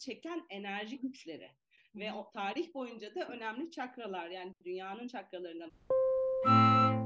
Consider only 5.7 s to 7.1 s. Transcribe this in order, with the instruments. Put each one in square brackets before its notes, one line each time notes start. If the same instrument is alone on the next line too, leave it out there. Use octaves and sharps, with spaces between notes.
[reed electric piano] C5
[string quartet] A2 C4 [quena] E6